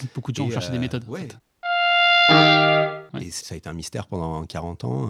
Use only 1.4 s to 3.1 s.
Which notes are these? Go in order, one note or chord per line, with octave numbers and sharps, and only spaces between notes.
F5
D#3 G4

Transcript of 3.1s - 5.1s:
Ouais. Et ça a été un mystère pendant 40 ans.